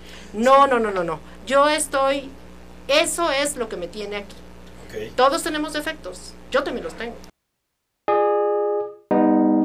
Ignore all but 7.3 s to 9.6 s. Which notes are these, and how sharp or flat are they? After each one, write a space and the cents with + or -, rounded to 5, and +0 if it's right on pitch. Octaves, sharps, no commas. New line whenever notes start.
F4 +0 G#4 -5 D5 +40
G3 +35 B3 +0 D#4 +5